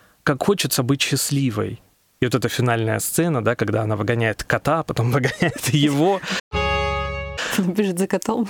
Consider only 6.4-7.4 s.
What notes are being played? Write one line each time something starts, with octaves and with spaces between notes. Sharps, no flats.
C#2 F#2 F3 G#4 C#5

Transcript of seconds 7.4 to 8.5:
Бежит за котом.